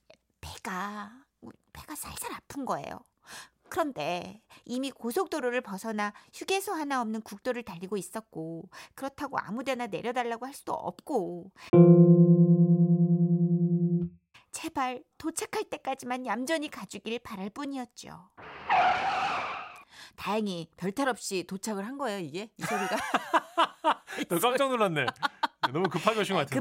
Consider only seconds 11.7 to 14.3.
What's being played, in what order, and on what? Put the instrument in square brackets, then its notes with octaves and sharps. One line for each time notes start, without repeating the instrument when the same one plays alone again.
[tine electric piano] E3 F3 F4